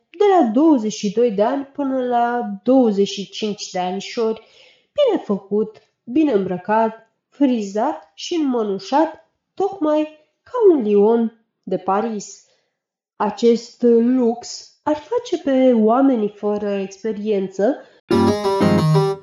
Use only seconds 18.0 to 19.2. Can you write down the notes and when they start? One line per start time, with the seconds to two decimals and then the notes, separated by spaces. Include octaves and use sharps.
18.11 G2 D#3 G3 A#3 C#4 F4
18.27 G#3
18.44 G3
18.61 G2 D#3 F3 G#3 C4 D#4
18.78 D#3
18.94 G3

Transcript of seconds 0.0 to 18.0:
de la 22 de ani până la 25 de anișori, bine făcut, bine îmbrăcat, frizat și înmănușat, tocmai ca un lion de Paris. Acest lux ar face pe oamenii fără experiență